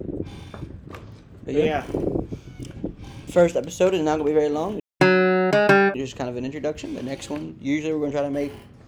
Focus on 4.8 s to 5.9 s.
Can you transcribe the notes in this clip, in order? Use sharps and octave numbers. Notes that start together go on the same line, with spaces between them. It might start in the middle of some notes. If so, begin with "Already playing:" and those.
F#3
G#3
G3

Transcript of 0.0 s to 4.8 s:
But yeah. First episode is not gonna be very long.